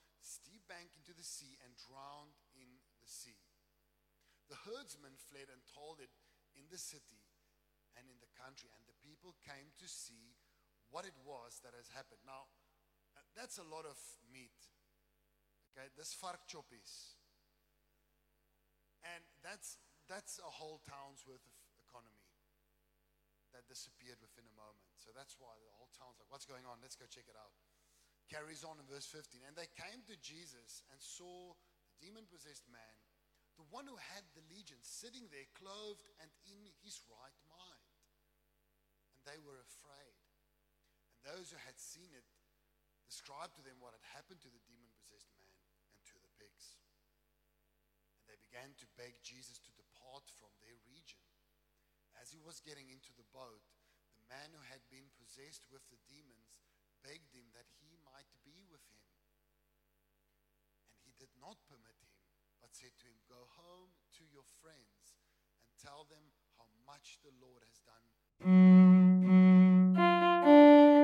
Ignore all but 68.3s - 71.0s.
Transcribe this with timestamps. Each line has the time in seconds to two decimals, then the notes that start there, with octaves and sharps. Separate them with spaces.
68.43 F#3
69.23 F#3
69.97 F4
70.43 D4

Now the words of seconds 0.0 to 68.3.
steep bank into the sea and drowned in the sea. The herdsmen fled and told it in the city and in the country, and the people came to see what it was that has happened. Now, that's a lot of meat. Okay, this vark choppies. And that's, that's a whole town's worth of economy that disappeared within a moment. So that's why the whole town's like, what's going on? Let's go check it out. Carries on in verse 15. And they came to Jesus and saw the demon possessed man, the one who had the legion, sitting there, clothed and in his right mind. And they were afraid. And those who had seen it described to them what had happened to the demon possessed man pigs. And they began to beg Jesus to depart from their region. As he was getting into the boat, the man who had been possessed with the demons begged him that he might be with him. And he did not permit him, but said to him, Go home to your friends and tell them how much the Lord has done